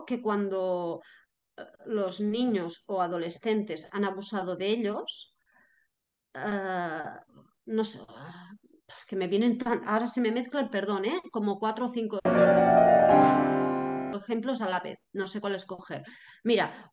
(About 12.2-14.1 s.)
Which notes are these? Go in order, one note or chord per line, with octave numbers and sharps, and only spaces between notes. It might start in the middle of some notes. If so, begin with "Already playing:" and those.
F3 A#3 C#4 F#4 C#5
D5
G5
F#5
E5
D#5
F5
G5
D3 G3 C4 F4 G#5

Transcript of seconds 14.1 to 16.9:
ejemplos a la vez, no sé cuál escoger. Mira,